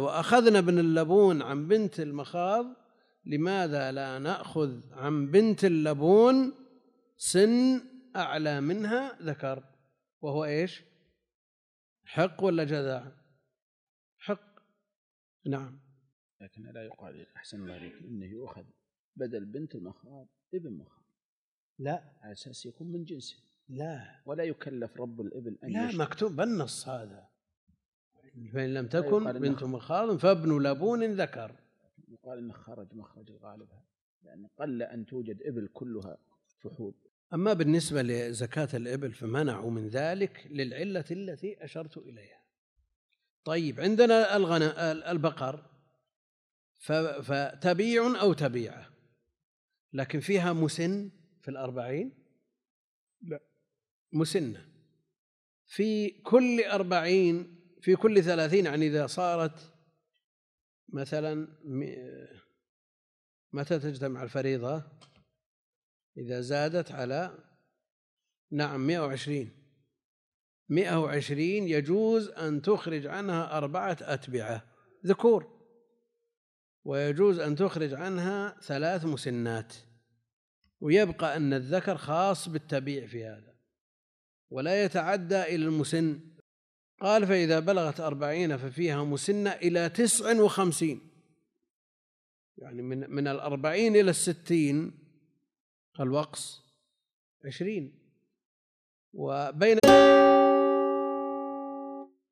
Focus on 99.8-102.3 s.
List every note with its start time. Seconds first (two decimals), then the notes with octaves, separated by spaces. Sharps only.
99.83 C#4 G4